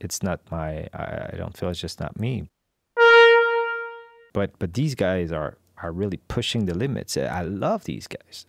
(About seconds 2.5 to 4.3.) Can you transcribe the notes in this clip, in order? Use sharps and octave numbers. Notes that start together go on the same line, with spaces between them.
A#4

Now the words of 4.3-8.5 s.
But but these guys are are really pushing the limits. I love these guys.